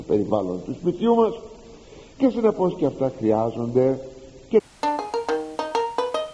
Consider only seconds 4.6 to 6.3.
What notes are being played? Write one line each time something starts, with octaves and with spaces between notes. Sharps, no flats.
D4
G#4
A#4
D#3
D#4
A#4
B4
D#5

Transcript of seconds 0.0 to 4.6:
περιβάλλον του σπιτιού μας και συνεπώς και αυτά χρειάζονται και